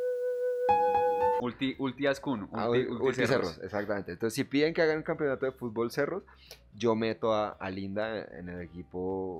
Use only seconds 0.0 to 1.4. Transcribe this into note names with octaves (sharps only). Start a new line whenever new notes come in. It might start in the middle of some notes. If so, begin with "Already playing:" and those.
Already playing: B4
G#5
G#5
A5